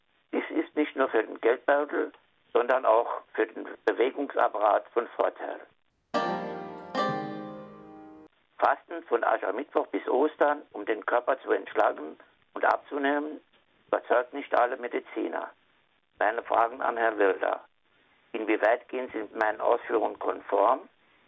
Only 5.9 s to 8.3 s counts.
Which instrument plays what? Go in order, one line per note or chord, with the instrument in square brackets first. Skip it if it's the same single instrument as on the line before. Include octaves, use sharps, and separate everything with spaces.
[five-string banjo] D#3 A#3 D4 G4 D5 [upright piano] G3
[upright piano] F3
G3
[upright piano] G#3 [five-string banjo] C4 G4 D5
[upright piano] D#3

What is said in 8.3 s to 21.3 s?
Fasten von Aschermittwoch bis Ostern, um den Körper zu entschlacken und abzunehmen, überzeugt nicht alle Mediziner. Meine Fragen an Herrn Wilder. Inwieweit gehen Sie mit meinen Ausführungen konform?